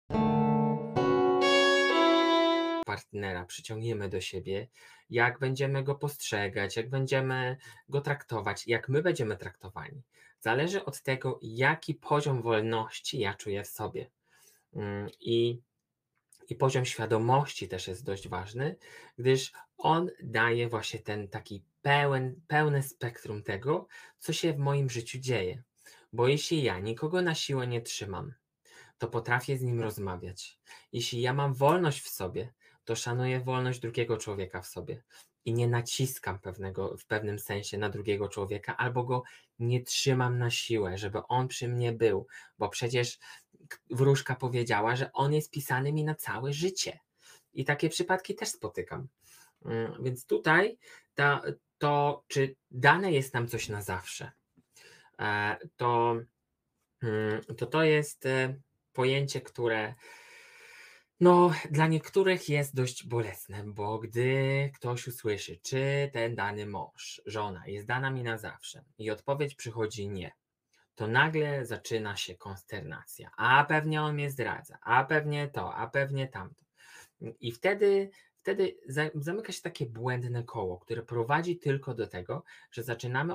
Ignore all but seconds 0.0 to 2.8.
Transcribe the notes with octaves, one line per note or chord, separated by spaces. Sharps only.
D3 D#3 A3
C#4 F#4 B4
C#5
E4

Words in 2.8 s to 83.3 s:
partnera przyciągniemy do siebie, jak będziemy go postrzegać, jak będziemy go traktować, jak my będziemy traktowani, zależy od tego, jaki poziom wolności ja czuję w sobie. Mm, I i poziom świadomości też jest dość ważny, gdyż on daje właśnie ten taki pełen, pełne spektrum tego, co się w moim życiu dzieje. Bo jeśli ja nikogo na siłę nie trzymam, to potrafię z nim rozmawiać. Jeśli ja mam wolność w sobie, to szanuję wolność drugiego człowieka w sobie i nie naciskam pewnego, w pewnym sensie na drugiego człowieka, albo go nie trzymam na siłę, żeby on przy mnie był, bo przecież wróżka powiedziała, że on jest pisany mi na całe życie. I takie przypadki też spotykam. Mm, więc tutaj ta, to, czy dane jest nam coś na zawsze, e, to mm, to, to jest e, pojęcie, które no, dla niektórych jest dość bolesne, bo gdy ktoś usłyszy, czy ten dany mąż, żona jest dana mi na zawsze i odpowiedź przychodzi nie, to nagle zaczyna się konsternacja. A pewnie on mnie zdradza, a pewnie to, a pewnie tamto. I wtedy, wtedy zamyka się takie błędne koło, które prowadzi tylko do tego, że zaczynamy